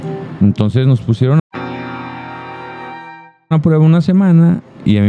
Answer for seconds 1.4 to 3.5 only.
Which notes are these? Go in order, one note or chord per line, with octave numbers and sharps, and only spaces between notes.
F2 B2 E3 C#4 G5 A#5